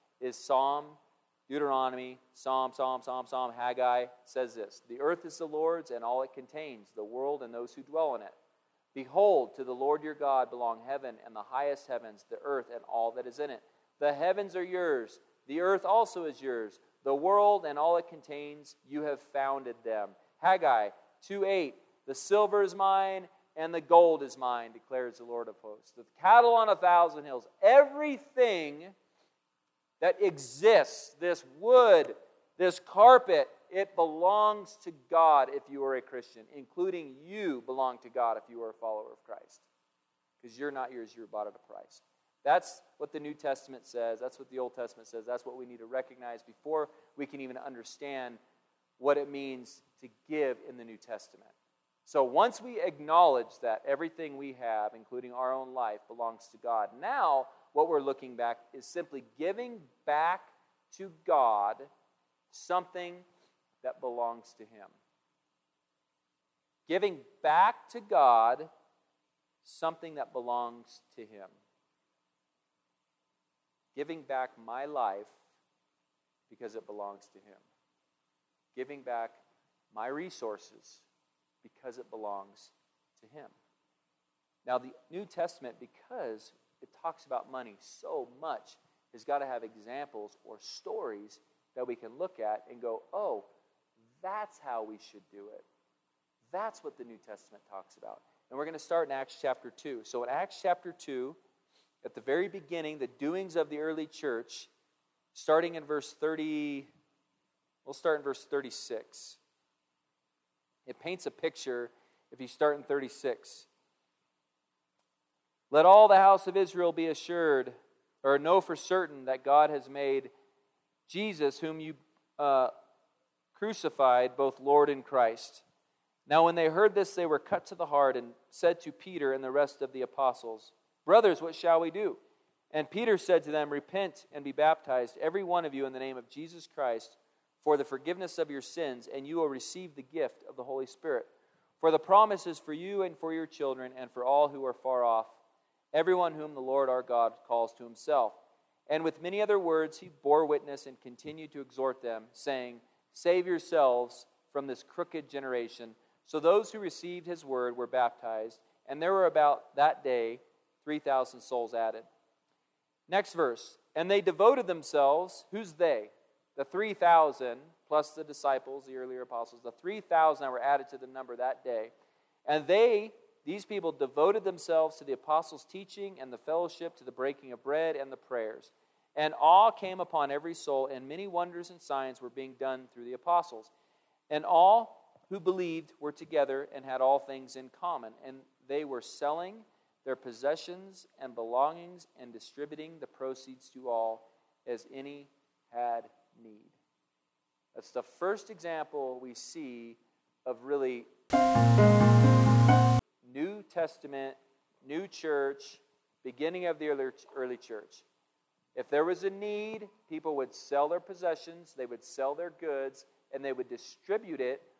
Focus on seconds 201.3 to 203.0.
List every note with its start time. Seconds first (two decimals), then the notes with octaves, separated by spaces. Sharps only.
201.33 C4 F5
201.55 A#2
201.78 G#3
202.00 A#2
202.23 C4
202.46 A#2
202.68 C4 F#5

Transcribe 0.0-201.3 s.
is Psalm, Deuteronomy, Psalm, Psalm, Psalm, Psalm, Haggai says this The earth is the Lord's and all it contains, the world and those who dwell in it. Behold, to the Lord your God belong heaven and the highest heavens, the earth and all that is in it. The heavens are yours, the earth also is yours. The world and all it contains, you have founded them. Haggai 2 8. The silver is mine and the gold is mine, declares the Lord of hosts. The cattle on a thousand hills, everything that exists, this wood, this carpet, it belongs to God if you are a Christian, including you belong to God if you are a follower of Christ. Because you're not yours, you're bought at a price. That's what the New Testament says. That's what the Old Testament says. That's what we need to recognize before we can even understand what it means to give in the New Testament. So once we acknowledge that everything we have, including our own life, belongs to God, now what we're looking back is simply giving back to God something that belongs to Him. Giving back to God something that belongs to Him. Giving back my life because it belongs to Him. Giving back my resources because it belongs to Him. Now, the New Testament, because it talks about money so much, has got to have examples or stories that we can look at and go, oh, that's how we should do it. That's what the New Testament talks about. And we're going to start in Acts chapter 2. So, in Acts chapter 2, at the very beginning, the doings of the early church, starting in verse 30, we'll start in verse 36. It paints a picture if you start in 36. Let all the house of Israel be assured, or know for certain, that God has made Jesus, whom you uh, crucified, both Lord and Christ. Now, when they heard this, they were cut to the heart and said to Peter and the rest of the apostles, Brothers, what shall we do? And Peter said to them, Repent and be baptized, every one of you, in the name of Jesus Christ for the forgiveness of your sins, and you will receive the gift of the Holy Spirit. For the promise is for you and for your children, and for all who are far off, everyone whom the Lord our God calls to himself. And with many other words he bore witness and continued to exhort them, saying, Save yourselves from this crooked generation. So those who received his word were baptized, and there were about that day 3,000 souls added. Next verse. And they devoted themselves, who's they? the 3,000 plus the disciples, the earlier apostles, the 3,000 that were added to the number that day. And they, these people, devoted themselves to the apostles' teaching and the fellowship, to the breaking of bread and the prayers. And awe came upon every soul, and many wonders and signs were being done through the apostles. And all who believed were together and had all things in common. And they were selling their possessions and belongings and distributing the proceeds to all as any had need. That's the first example we see of really